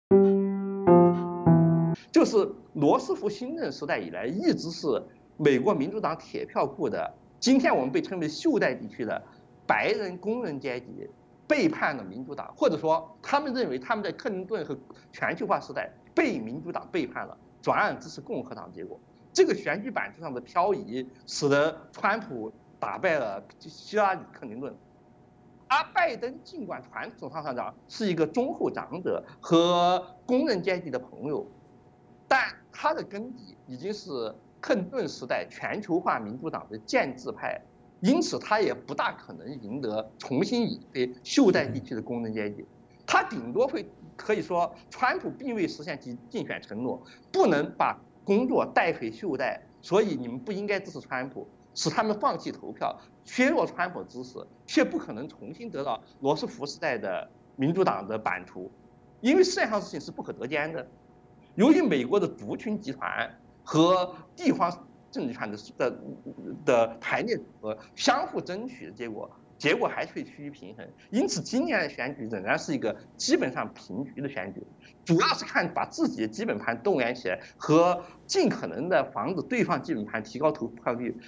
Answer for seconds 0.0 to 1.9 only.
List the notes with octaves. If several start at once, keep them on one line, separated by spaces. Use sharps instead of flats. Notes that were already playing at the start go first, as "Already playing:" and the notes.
G3
F3
E3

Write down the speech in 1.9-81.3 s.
就是罗斯福新政时代以来一直是美国民主党铁票库的。今天我们被称为袖带地区的白人工人阶级背叛了民主党，或者说他们认为他们在克林顿和全球化时代被民主党背叛了，转而支持共和党。结果，这个选举版图上的漂移，使得川普打败了希拉里·克林顿，而拜登尽管传统上讲是一个忠厚长者和工人阶级的朋友，但他的根底已经是。克林顿时代全球化民主党的建制派，因此他也不大可能赢得重新引飞袖带地区的工人阶级。他顶多会可以说，川普并未实现其竞选承诺，不能把工作带回袖带，所以你们不应该支持川普，使他们放弃投票，削弱川普支持，却不可能重新得到罗斯福时代的民主党的版图，因为世界上事情是不可得兼的。由于美国的族群集团。和地方政治权的的的排列和相互争取的结果，结果还是会趋于平衡。因此，今年的选举仍然是一个基本上平局的选举，主要是看把自己的基本盘动员起来，和尽可能的防止对方基本盘提高投票率。